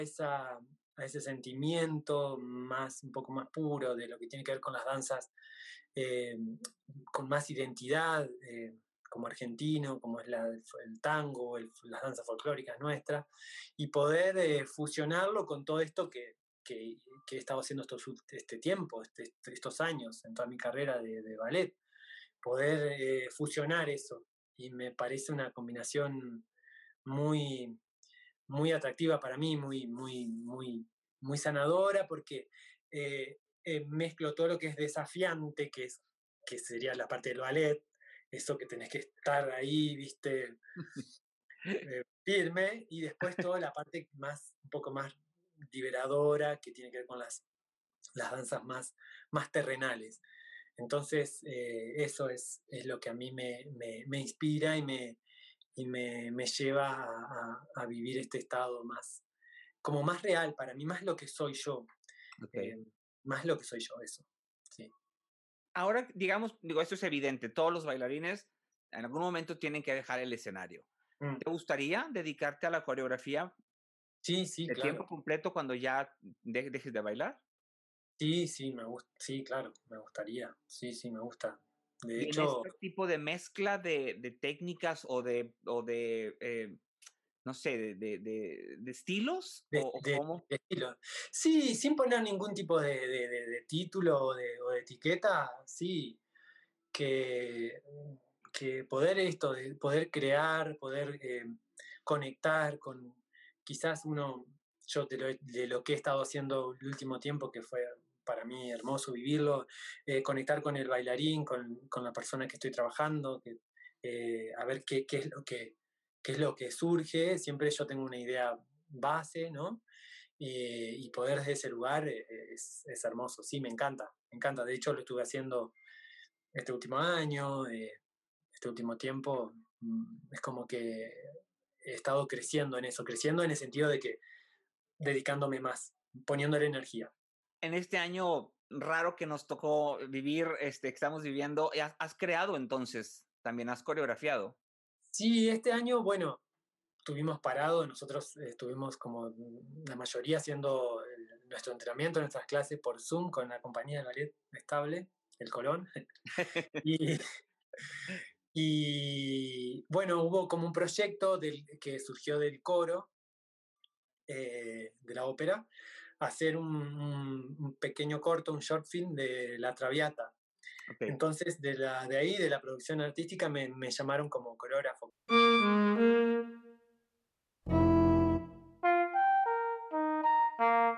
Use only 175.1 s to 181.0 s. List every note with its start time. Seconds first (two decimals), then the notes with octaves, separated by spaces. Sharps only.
175.30 A#3 D6
175.62 G#3
175.98 A#3
177.67 F1 E4
178.84 F4
179.15 G5
179.46 A#4
179.93 D#4
180.24 A#5
180.60 A#3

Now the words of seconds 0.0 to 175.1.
esa, a ese sentimiento más, un poco más puro de lo que tiene que ver con las danzas, eh, con más identidad como argentino, como es la, el tango, las danzas folclóricas nuestras, y poder eh, fusionarlo con todo esto que, que, que, he estado haciendo estos, este tiempo, este, estos años, en toda mi carrera de, de ballet, poder eh, fusionar eso. Y me parece una combinación muy, muy atractiva para mí, muy, muy, muy, muy sanadora, porque eh, mezclo todo lo que es desafiante, que, es, que sería la parte del ballet, eso que tenés que estar ahí, viste, eh, firme, y después toda la parte más, un poco más liberadora, que tiene que ver con las, las danzas más, más terrenales. Entonces, eh, eso es, es, lo que a mí me, me, inspira y, me, y me, me lleva a, a, vivir este estado más, como más real para mí, más lo que soy yo. Eh, más lo que soy yo, eso. Sí ahora, digamos, digo, esto es evidente, todos los bailarines en algún momento tienen que dejar el escenario. Mm. ¿Te gustaría dedicarte a la coreografía? Sí, sí, de tiempo completo cuando ya dejes de bailar? Sí, sí, me gusta, sí, claro, me gustaría. Sí, sí, me gusta. De hecho, este tipo de mezcla de, de técnicas o de, o de eh, no sé, de, de, estilos? De, o, cómo? Sí, sin poner ningún tipo de, título o de, etiqueta, sí, que, que poder esto, poder crear, poder eh, conectar con quizás uno, yo de lo, que he estado haciendo el último tiempo, que fue para mí hermoso vivirlo, eh, conectar con el bailarín, con, con, la persona que estoy trabajando, que, eh, a ver qué, qué, es lo que qué es lo que surge, siempre yo tengo una idea base, ¿no? Y, poder desde ese lugar eh, es, hermoso, sí, me encanta, me encanta. De hecho, lo estuve haciendo este último año, eh, este último tiempo, mm, es como que he estado creciendo en eso, creciendo en el sentido de que dedicándome más, poniéndole energía. En este año raro que nos tocó vivir, este, que estamos viviendo, has creado entonces también has coreografiado. Sí, este año, bueno, estuvimos parados, nosotros estuvimos como la mayoría haciendo nuestro entrenamiento, nuestras clases por Zoom con la compañía de ballet estable, el Colón. y, y, bueno, hubo como un proyecto del, que surgió del coro eh, de la ópera, hacer un, pequeño corto, un short film de La Traviata. Entonces, de, la, de ahí, de la producción artística, me, me llamaron como coreógrafo